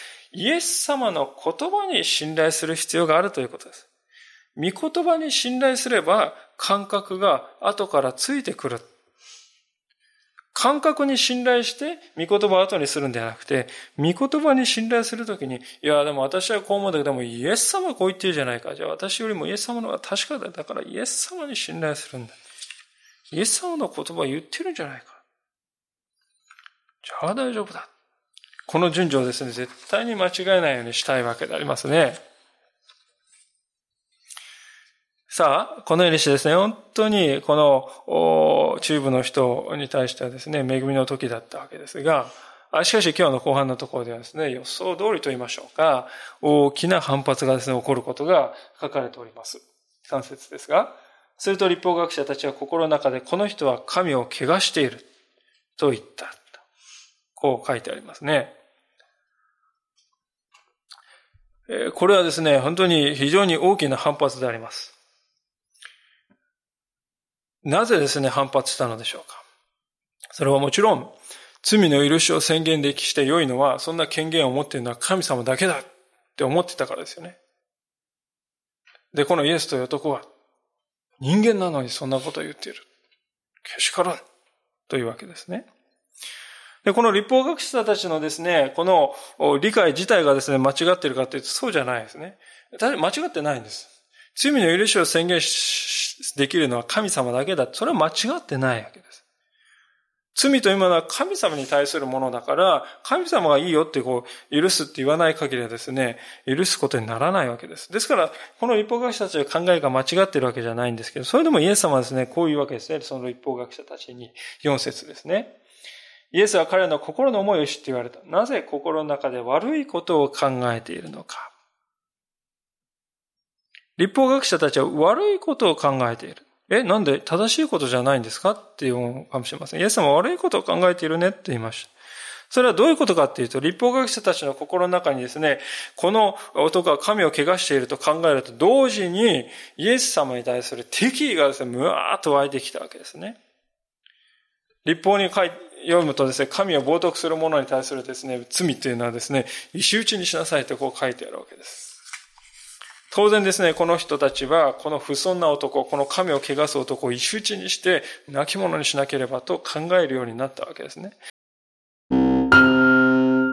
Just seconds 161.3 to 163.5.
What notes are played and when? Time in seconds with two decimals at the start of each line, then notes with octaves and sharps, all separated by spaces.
162.11 C2
162.52 C3 F6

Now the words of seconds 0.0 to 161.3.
イエス様の言葉に信頼する必要があるということです。御言葉に信頼すれば感覚が後からついてくる。感覚に信頼して御言葉を後にするんではなくて、御言葉に信頼するときに、いや、でも私はこう思うんだけども、イエス様はこう言ってるじゃないか。じゃあ私よりもイエス様の方が確かだ。だからイエス様に信頼するんだ。イエス様の言葉を言ってるんじゃないか。じゃあ大丈夫だ。この順序をですね、絶対に間違えないようにしたいわけでありますね。さあ、このようにしてですね、本当にこの中部の人に対してはですね、恵みの時だったわけですが、しかし今日の後半のところではですね、予想通りと言いましょうか、大きな反発がですね、起こることが書かれております。3節ですが、すると立法学者たちは心の中で、この人は神を怪我していると言った。こう書いてありますね。これはですね、本当に非常に大きな反発であります。なぜですね、反発したのでしょうか？それはもちろん、罪の許しを宣言できして良いのは、そんな権限を持っているのは神様だけだって思ってたからですよね。で、このイエスという男は、人間なのにそんなことを言っている。けしからん。というわけですね。で、この立法学者たちのですね、この理解自体がですね、間違っているかというとそうじゃないですね。間違ってないんです。罪の許しを宣言しできるのは神様だけだ。それは間違ってないわけです。罪というものは神様に対するものだから、神様がいいよってこう、許すって言わない限りはですね、許すことにならないわけです。ですから、この立法学者たちの考えが間違ってるわけじゃないんですけど、それでもイエス様はですね、こういうわけですね。その立法学者たちに、4節ですね。イエスは彼の心の思いを知って言われた。なぜ心の中で悪いことを考えているのか。立法学者たちは悪いことを考えている。え、なんで正しいことじゃないんですかっていうかもしれません。イエス様は悪いことを考えているねって言いました。それはどういうことかっていうと、立法学者たちの心の中にですね、この男が神を汚していると考えると、同時にイエス様に対する敵意がですね、むわーっと湧いてきたわけですね。立法に書い読むとですね、神を冒涜する者に対するですね、罪というのはですね、石打ちにしなさいとこう書いてあるわけです。当然ですね、この人たちは、この不尊な男、この神を汚す男を石打ちにして、亡き者にしなければと考えるようになったわけですね。